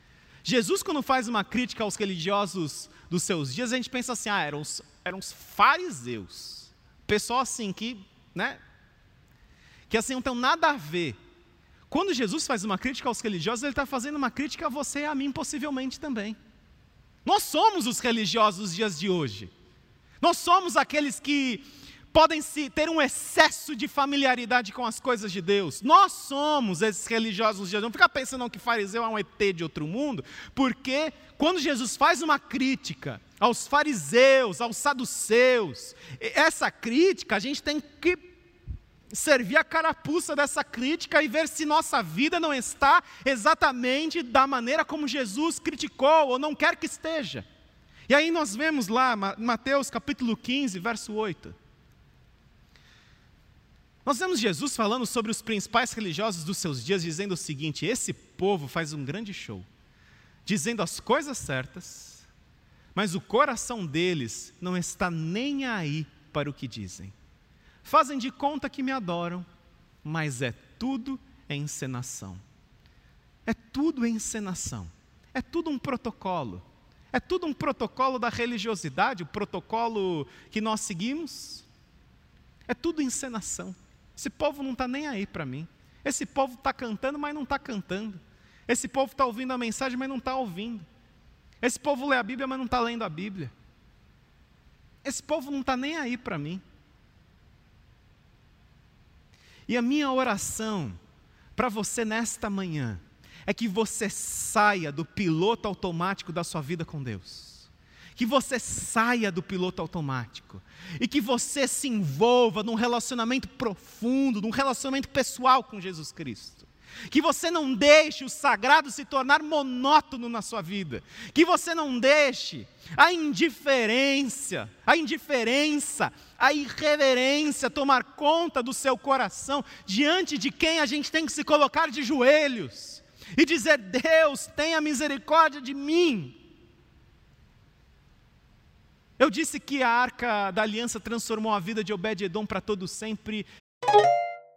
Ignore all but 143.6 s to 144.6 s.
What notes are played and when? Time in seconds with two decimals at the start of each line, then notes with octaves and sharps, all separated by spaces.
143.83 B4
143.88 G#5
143.93 G#4
143.98 D#5
144.04 F5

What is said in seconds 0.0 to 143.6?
Jesus, quando faz uma crítica aos religiosos dos seus dias, a gente pensa assim: ah, eram os, eram os fariseus. Pessoal assim que, né? Que assim não tem nada a ver. Quando Jesus faz uma crítica aos religiosos, ele está fazendo uma crítica a você e a mim, possivelmente também. Nós somos os religiosos dos dias de hoje. Nós somos aqueles que podem se ter um excesso de familiaridade com as coisas de Deus. Nós somos esses religiosos de Deus. Não fica pensando que fariseu é um ET de outro mundo, porque quando Jesus faz uma crítica aos fariseus, aos saduceus, essa crítica a gente tem que servir a carapuça dessa crítica e ver se nossa vida não está exatamente da maneira como Jesus criticou ou não quer que esteja. E aí nós vemos lá, Mateus capítulo 15, verso 8. Nós vemos Jesus falando sobre os principais religiosos dos seus dias, dizendo o seguinte: esse povo faz um grande show, dizendo as coisas certas, mas o coração deles não está nem aí para o que dizem. Fazem de conta que me adoram, mas é tudo encenação. É tudo encenação. É tudo um protocolo. É tudo um protocolo da religiosidade, o protocolo que nós seguimos. É tudo encenação. Esse povo não está nem aí para mim. Esse povo está cantando, mas não está cantando. Esse povo está ouvindo a mensagem, mas não está ouvindo. Esse povo lê a Bíblia, mas não está lendo a Bíblia. Esse povo não está nem aí para mim. E a minha oração para você nesta manhã é que você saia do piloto automático da sua vida com Deus que você saia do piloto automático e que você se envolva num relacionamento profundo, num relacionamento pessoal com Jesus Cristo. Que você não deixe o sagrado se tornar monótono na sua vida. Que você não deixe a indiferença, a indiferença, a irreverência tomar conta do seu coração diante de quem a gente tem que se colocar de joelhos e dizer: Deus, tenha misericórdia de mim. Eu disse que a arca da aliança transformou a vida de Obed-Edom para todo sempre,